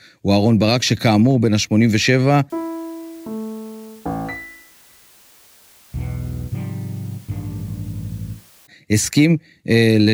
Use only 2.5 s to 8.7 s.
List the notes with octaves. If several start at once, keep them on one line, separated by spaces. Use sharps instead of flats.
E4
A3
A1
B6
B1 E2 B2 F#3
G#2 C3 F3 G3
A1 G2 D#3 D4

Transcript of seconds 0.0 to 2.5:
הוא אהרן ברק, שכאמור, בן ה-87,